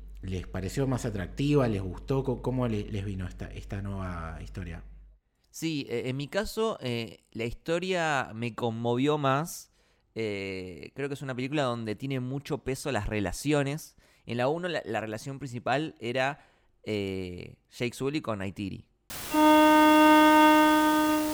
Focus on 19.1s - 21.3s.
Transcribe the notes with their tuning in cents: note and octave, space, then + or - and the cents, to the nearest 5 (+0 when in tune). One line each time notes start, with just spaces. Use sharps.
D#4 -25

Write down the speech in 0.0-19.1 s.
¿Les pareció más atractiva? ¿Les gustó? ¿Cómo le- les vino esta, esta nueva historia? Sí, eh, en mi caso, eh, la historia me conmovió más. Eh, creo que es una película donde tiene mucho peso las relaciones. En la 1, la, la relación principal era eh, Jake Sully con Naitiri.